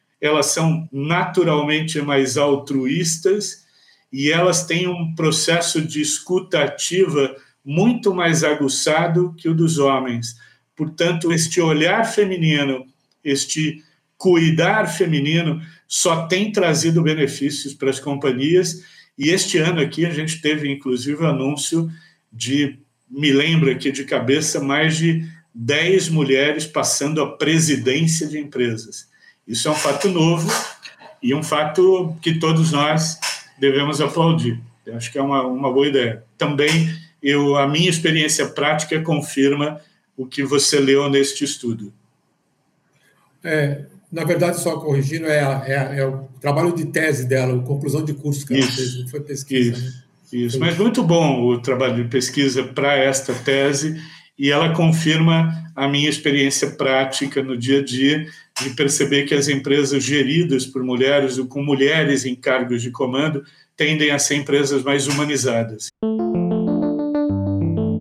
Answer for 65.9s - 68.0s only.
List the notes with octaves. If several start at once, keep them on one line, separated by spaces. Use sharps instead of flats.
A3
F4
F3
A3
D4
D4
D4
D4
G2
D4
E3
A3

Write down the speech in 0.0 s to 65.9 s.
elas são naturalmente mais altruístas e elas têm um processo de escuta ativa muito mais aguçado que o dos homens. Portanto, este olhar feminino, este cuidar feminino, só tem trazido benefícios para as companhias. E este ano aqui a gente teve, inclusive, anúncio de, me lembro aqui de cabeça, mais de 10 mulheres passando a presidência de empresas. Isso é um fato novo e um fato que todos nós devemos aplaudir. Eu acho que é uma, uma boa ideia. Também, eu, a minha experiência prática confirma o que você leu neste estudo. É, na verdade, só corrigindo, é, a, é, a, é, o trabalho de tese dela, a conclusão de curso que ela isso, fez, não foi pesquisa. Isso, né? isso. mas muito bom o trabalho de pesquisa para esta tese, e ela confirma a minha experiência prática no dia a dia de perceber que as empresas geridas por mulheres ou com mulheres em cargos de comando tendem a ser empresas mais humanizadas.